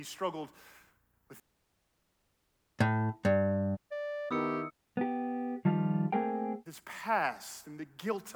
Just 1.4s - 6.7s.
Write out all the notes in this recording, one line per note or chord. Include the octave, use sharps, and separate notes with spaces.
A2
G2
D5
D#3 B3 E4 G4 D#6 E6 C#7
B3 G4
D#3 F3 G3 F4
A3 A#3 C4 G#4 A#4 G5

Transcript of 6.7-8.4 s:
his past and the guilt